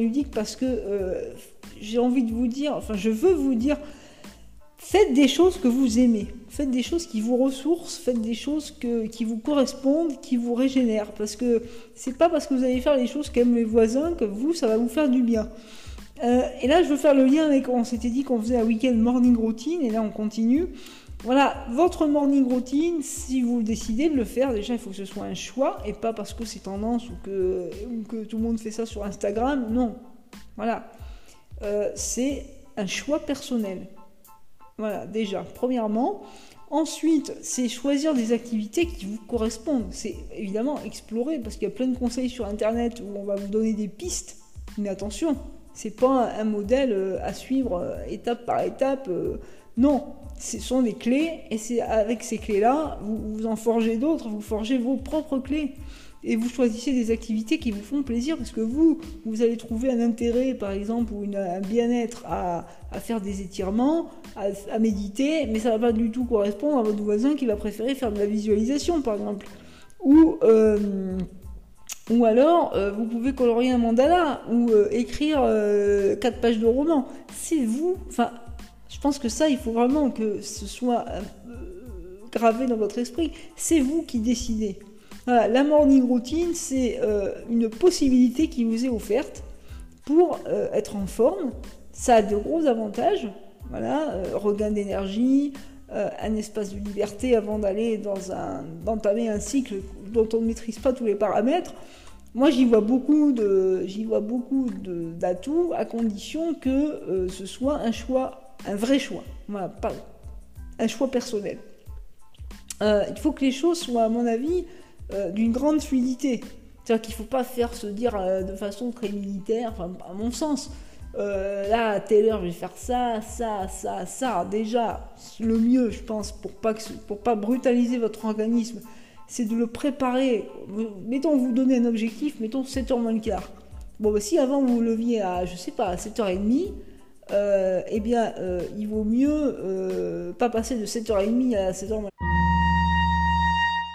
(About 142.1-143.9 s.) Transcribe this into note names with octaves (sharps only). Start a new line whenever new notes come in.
D#2 F3 A#5